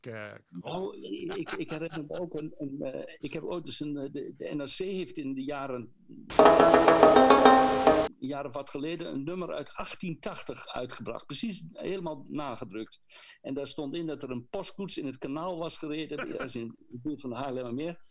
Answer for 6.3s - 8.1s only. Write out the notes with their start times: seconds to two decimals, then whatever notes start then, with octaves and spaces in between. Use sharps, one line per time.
6.39 D#3
6.45 E3
6.60 E3
6.74 E3
6.88 E3
7.03 D#3
7.16 C4
7.30 C#4
7.45 C4
7.87 D#3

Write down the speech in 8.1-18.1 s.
of wat geleden een nummer uit 1880 uitgebracht. Precies helemaal nagedrukt. En daar stond in dat er een postkoets in het kanaal was gereden. Dat is in de buurt van de Haarlemmermeer.